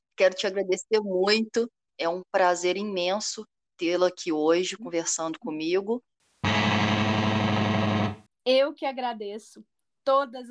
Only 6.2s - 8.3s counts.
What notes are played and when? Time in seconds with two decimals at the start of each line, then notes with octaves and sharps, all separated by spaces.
6.44 G#2 A3